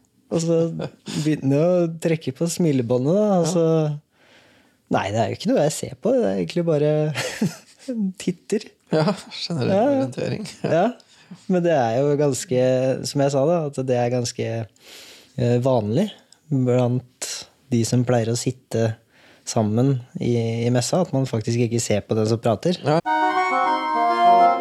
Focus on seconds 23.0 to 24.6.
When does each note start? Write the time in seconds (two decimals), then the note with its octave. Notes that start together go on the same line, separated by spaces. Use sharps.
23.06 D#4 F#5
23.22 F#4
23.29 C6
23.36 F#4 C#6
23.51 C4
23.66 D#4 C6
23.80 D#4
23.95 A#3
24.09 F4
24.24 F#3
24.39 C4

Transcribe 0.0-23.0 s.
Og så begynner du å trekke på smilebåndet, da. Og så Nei, det er jo ikke noe jeg ser på. Det er egentlig bare titter. ja generell Ja. orientering. Ja. Men det er jo ganske, som jeg sa, da, at det er ganske eh, vanlig blant de som pleier å sitte sammen i, i messa, at man faktisk ikke ser på den som prater. Ja,